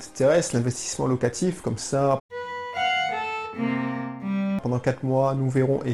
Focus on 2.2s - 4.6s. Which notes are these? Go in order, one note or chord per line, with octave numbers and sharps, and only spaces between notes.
B4
F5 F#5
A4
C3 A#3
G3